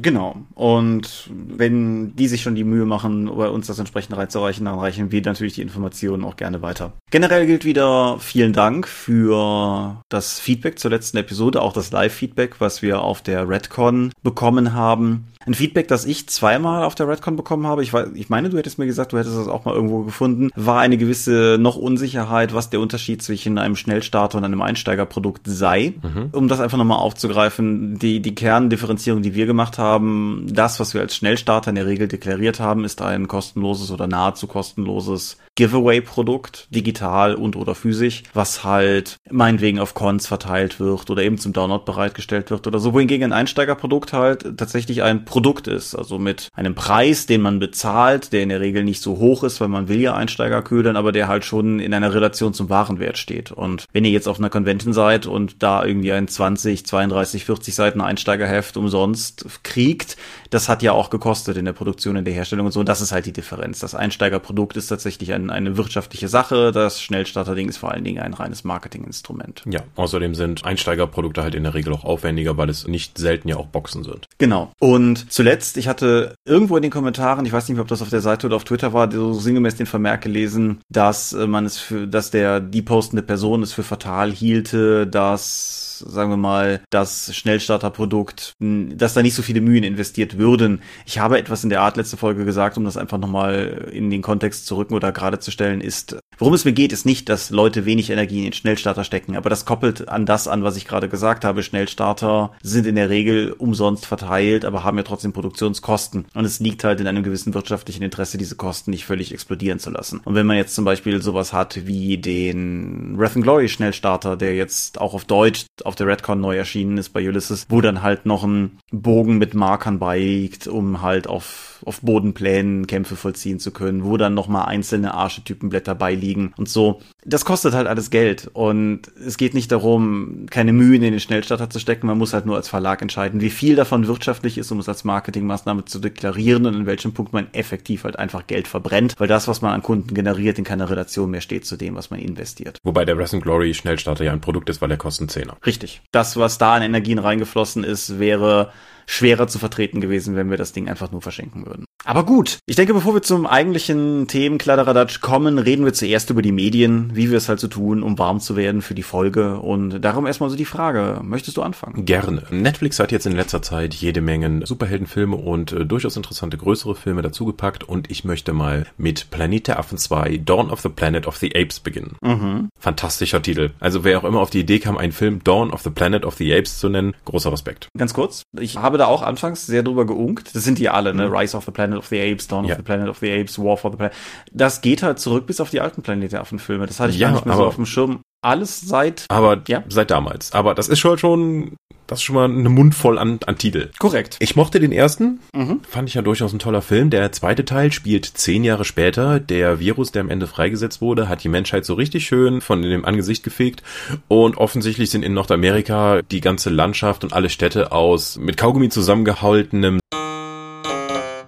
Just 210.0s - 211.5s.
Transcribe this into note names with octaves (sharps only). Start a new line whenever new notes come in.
D#3
D#3
C#3
C#3
C3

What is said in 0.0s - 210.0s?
Genau. Und wenn die sich schon die Mühe machen, bei uns das entsprechend reinzureichen, dann reichen wir natürlich die Informationen auch gerne weiter. Generell gilt wieder vielen Dank für das Feedback zur letzten Episode, auch das Live-Feedback, was wir auf der Redcon bekommen haben. Ein Feedback, das ich zweimal auf der Redcon bekommen habe, ich, weiß, ich meine, du hättest mir gesagt, du hättest das auch mal irgendwo gefunden, war eine gewisse noch Unsicherheit, was der Unterschied zwischen einem Schnellstarter und einem Einsteigerprodukt sei. Mhm. Um das einfach nochmal aufzugreifen, die, die Kerndifferenzierung, die wir gemacht haben, das, was wir als Schnellstarter in der Regel deklariert haben, ist ein kostenloses oder nahezu kostenloses Giveaway-Produkt, digital und oder physisch, was halt meinetwegen auf Cons verteilt wird oder eben zum Download bereitgestellt wird oder so, wohingegen ein Einsteigerprodukt halt tatsächlich ein Produkt ist, also mit einem Preis, den man bezahlt, der in der Regel nicht so hoch ist, weil man will ja Einsteiger ködern, aber der halt schon in einer Relation zum Warenwert steht. Und wenn ihr jetzt auf einer Convention seid und da irgendwie ein 20, 32, 40 Seiten Einsteigerheft umsonst kriegt, das hat ja auch gekostet in der Produktion, in der Herstellung und so. Und das ist halt die Differenz. Das Einsteigerprodukt ist tatsächlich ein, eine wirtschaftliche Sache. Das Schnellstarter-Ding ist vor allen Dingen ein reines Marketinginstrument. Ja, außerdem sind Einsteigerprodukte halt in der Regel auch aufwendiger, weil es nicht selten ja auch Boxen sind. Genau. Und zuletzt, ich hatte irgendwo in den Kommentaren, ich weiß nicht mehr, ob das auf der Seite oder auf Twitter war, so sinngemäß den Vermerk gelesen, dass äh, man es für, dass der die postende Person es für fatal hielte, dass sagen wir mal, das Schnellstarterprodukt, dass da nicht so viele Mühen investiert würden. Ich habe etwas in der Art letzte Folge gesagt, um das einfach nochmal in den Kontext zu rücken oder gerade zu stellen, ist, worum es mir geht, ist nicht, dass Leute wenig Energie in den Schnellstarter stecken, aber das koppelt an das an, was ich gerade gesagt habe. Schnellstarter sind in der Regel umsonst verteilt, aber haben ja trotzdem Produktionskosten. Und es liegt halt in einem gewissen wirtschaftlichen Interesse, diese Kosten nicht völlig explodieren zu lassen. Und wenn man jetzt zum Beispiel sowas hat wie den Wrath and Glory Schnellstarter, der jetzt auch auf Deutsch auf der Redcon neu erschienen ist bei Ulysses, wo dann halt noch ein Bogen mit Markern beiliegt, um halt auf auf Bodenplänen Kämpfe vollziehen zu können, wo dann nochmal einzelne Archetypenblätter beiliegen und so. Das kostet halt alles Geld und es geht nicht darum, keine Mühen in den Schnellstarter zu stecken, man muss halt nur als Verlag entscheiden, wie viel davon wirtschaftlich ist, um es als Marketingmaßnahme zu deklarieren und in welchem Punkt man effektiv halt einfach Geld verbrennt, weil das, was man an Kunden generiert, in keiner Relation mehr steht zu dem, was man investiert. Wobei der Wrestling Glory Schnellstarter ja ein Produkt ist, weil er kostet 10er. Richtig das, was da an Energien reingeflossen ist, wäre schwerer zu vertreten gewesen, wenn wir das Ding einfach nur verschenken würden. Aber gut, ich denke, bevor wir zum eigentlichen Themenkladderadatsch kommen, reden wir zuerst über die Medien, wie wir es halt so tun, um warm zu werden für die Folge. Und darum erstmal so die Frage, möchtest du anfangen? Gerne. Netflix hat jetzt in letzter Zeit jede Menge Superheldenfilme und äh, durchaus interessante größere Filme dazugepackt und ich möchte mal mit Planet der Affen 2, Dawn of the Planet of the Apes beginnen. Mhm. Fantastischer Titel. Also wer auch immer auf die Idee kam, einen Film Dawn of the Planet of the Apes zu nennen, großer Respekt. Ganz kurz, ich habe da auch anfangs sehr drüber geunkt. Das sind die alle, ne? Mhm. Rise of the Planet of the Apes, Dawn ja. of the Planet of the Apes, War for the Planet. Das geht halt zurück bis auf die alten Planet der Affen-Filme. Das hatte ich ja, gar nicht mehr so auf dem Schirm. Alles seit. Aber ja, seit damals. Aber das ist schon schon das ist schon mal eine Mundvoll an, an Titel. Korrekt. Ich mochte den ersten, mhm. fand ich ja durchaus ein toller Film. Der zweite Teil spielt zehn Jahre später. Der Virus, der am Ende freigesetzt wurde, hat die Menschheit so richtig schön von dem Angesicht gefegt. Und offensichtlich sind in Nordamerika die ganze Landschaft und alle Städte aus mit Kaugummi zusammengehaltenem